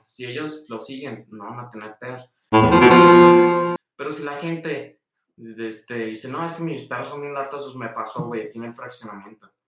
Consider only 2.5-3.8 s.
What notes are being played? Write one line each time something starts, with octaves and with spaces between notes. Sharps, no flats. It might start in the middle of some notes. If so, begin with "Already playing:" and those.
A2
E2
F3
B2
F3